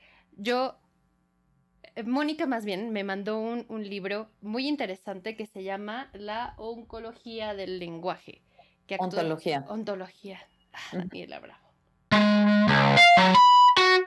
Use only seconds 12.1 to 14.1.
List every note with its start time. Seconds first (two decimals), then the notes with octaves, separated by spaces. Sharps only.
12.12 G#3
12.68 C#2
12.97 F5
13.17 F#3
13.35 B5
13.77 F#4